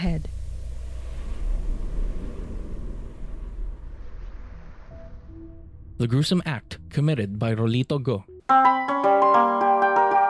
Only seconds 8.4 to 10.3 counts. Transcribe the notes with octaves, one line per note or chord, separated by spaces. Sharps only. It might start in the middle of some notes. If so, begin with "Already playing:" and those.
C4
B5
C#4
G3
C6
A#3
G4
G5
A#4
G4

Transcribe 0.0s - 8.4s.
head. The gruesome act committed by Rolito Go